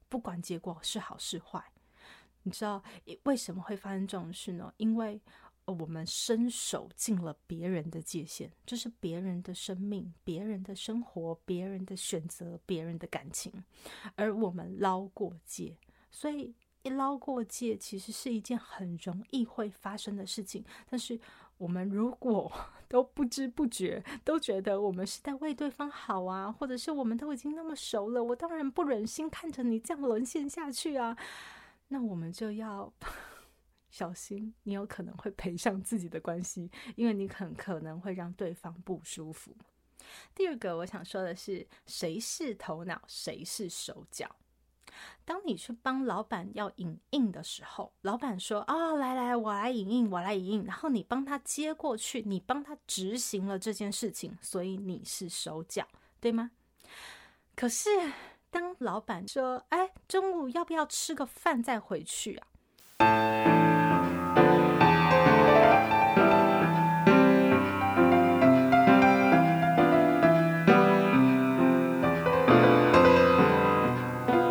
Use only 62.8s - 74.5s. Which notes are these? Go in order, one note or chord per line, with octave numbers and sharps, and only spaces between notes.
A2 A5
E3 A3 D4
F2
D3 F3 B3 D4
E2 A5
C5
D3 A3
C5
D5
E5
F5
A2 G5
A5
G5
G3 B3 E4
A5
E3
G3 C4
G2
G5
F3 C4 F4
F5
C3 E5
F5
G3 C4
G5
E3 F5
F5
B3 D4 F4
E5
E3 E5
G3 B3
C3
F3 C4
E2 D5
B4
C5
B2 A3 D4 F4
B4
F2 C5
B4
C5
D3 G3
B2
B3 F4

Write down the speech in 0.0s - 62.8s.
不管结果是好是坏，你知道为什么会发生这种事呢？因为。我们伸手进了别人的界限，就是别人的生命、别人的生活、别人的选择、别人的感情，而我们捞过界，所以一捞过界，其实是一件很容易会发生的事情。但是我们如果都不知不觉，都觉得我们是在为对方好啊，或者是我们都已经那么熟了，我当然不忍心看着你这样沦陷下去啊，那我们就要。小心，你有可能会赔上自己的关系， 因为你很可能会让对方不舒服。第二个，我想说的是，谁是头脑，谁是手脚。当你去帮老板要影印的时候，老板说：“啊、来来，我来影印，我来影印。”然后你帮他接过去，你帮他执行了这件事情，所以你是手脚，对吗？可是当老板说：“哎，中午要不要吃个饭再回去啊？”